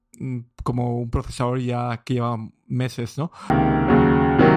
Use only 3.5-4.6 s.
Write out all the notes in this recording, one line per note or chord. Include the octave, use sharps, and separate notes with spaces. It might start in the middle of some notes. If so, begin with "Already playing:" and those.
Already playing: C#2 C3 D#3 A#3
D#2 C#3 F#3
C3 D#3 F#3 A#3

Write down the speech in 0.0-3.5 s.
mm, como un procesador ya que lleva meses, ¿no?